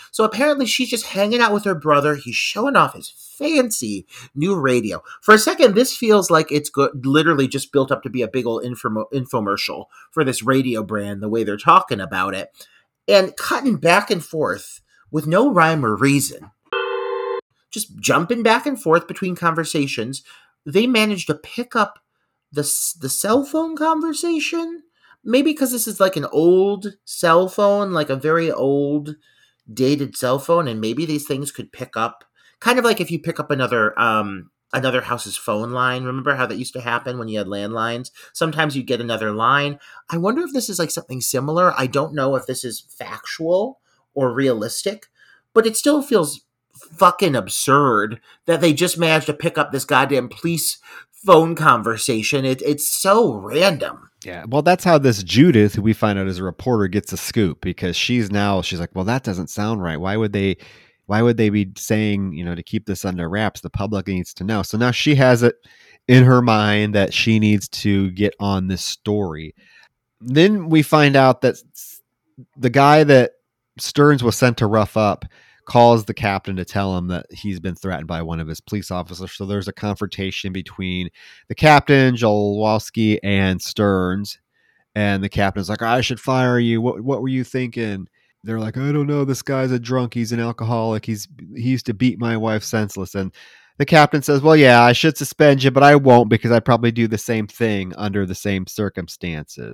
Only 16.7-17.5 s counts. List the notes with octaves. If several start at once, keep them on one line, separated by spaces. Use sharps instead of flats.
G4 A#4 B4 A5 C6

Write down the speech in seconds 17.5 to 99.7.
just jumping back and forth between conversations, they managed to pick up the, the cell phone conversation maybe because this is like an old cell phone, like a very old dated cell phone, and maybe these things could pick up kind of like if you pick up another um another house's phone line. Remember how that used to happen when you had landlines? Sometimes you get another line. I wonder if this is like something similar. I don't know if this is factual or realistic, but it still feels fucking absurd that they just managed to pick up this goddamn police phone conversation. It, it's so random. Yeah, well, that's how this Judith, who we find out is a reporter, gets a scoop because she's now she's like, well, that doesn't sound right. Why would they? Why would they be saying you know to keep this under wraps? The public needs to know. So now she has it in her mind that she needs to get on this story. Then we find out that the guy that Stearns was sent to rough up calls the captain to tell him that he's been threatened by one of his police officers. So there's a confrontation between the captain, Jolowski, and Stearns. And the captain's like, I should fire you. What what were you thinking? They're like, I don't know. This guy's a drunk. He's an alcoholic. He's he used to beat my wife senseless. And the captain says, Well, yeah, I should suspend you, but I won't because I'd probably do the same thing under the same circumstances.